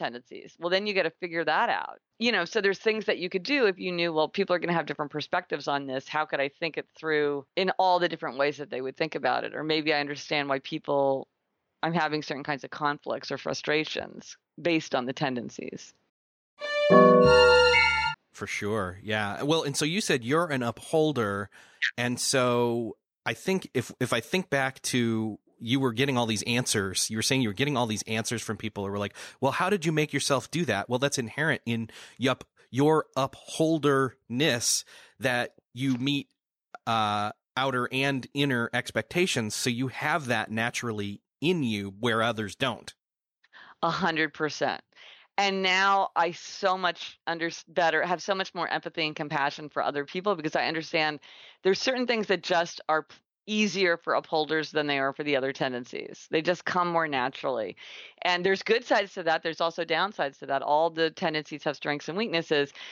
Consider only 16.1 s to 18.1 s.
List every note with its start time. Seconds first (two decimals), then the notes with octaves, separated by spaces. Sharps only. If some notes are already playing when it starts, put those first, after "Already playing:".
16.60 D5
16.90 F3 G3 B3 G4 B4 D#5 C#6
17.25 D2 D3 A5 A#5 F6
17.73 C7 C#7 E7